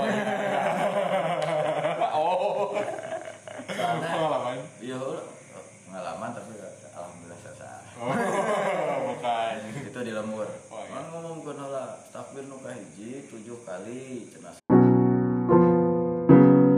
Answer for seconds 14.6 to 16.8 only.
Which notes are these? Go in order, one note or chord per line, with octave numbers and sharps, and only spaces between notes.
B2 F#3 C#4 F#4
F3 B3 F4
C#3 F#3 B3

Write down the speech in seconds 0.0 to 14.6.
iya. oh. Soalnya- pengalaman. iya pengalaman tapi alhamdulillah selesai oh bukan. Itu di lembur. Oh, iya. ngomong ke lah takbir nu kahiji tujuh kali